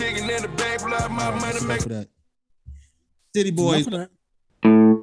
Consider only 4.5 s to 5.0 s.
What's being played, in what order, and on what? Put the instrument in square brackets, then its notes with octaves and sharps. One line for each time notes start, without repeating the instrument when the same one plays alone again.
[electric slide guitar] A2